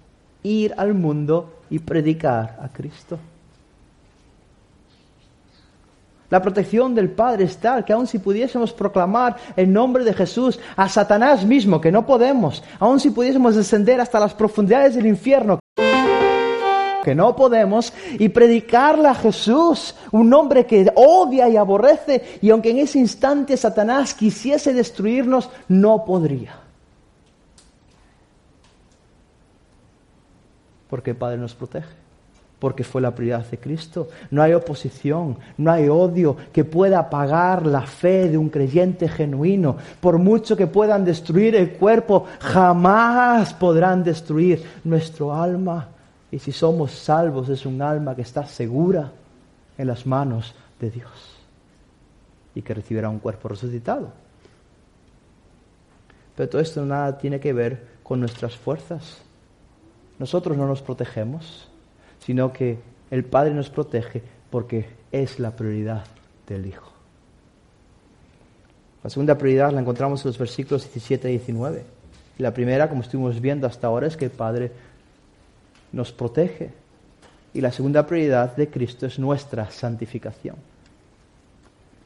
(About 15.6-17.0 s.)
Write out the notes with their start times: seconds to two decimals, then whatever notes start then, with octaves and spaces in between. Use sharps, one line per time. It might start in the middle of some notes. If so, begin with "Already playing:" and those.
15.78 A3 C5
15.93 C4
16.06 G4 A#4
16.20 G4
16.62 G4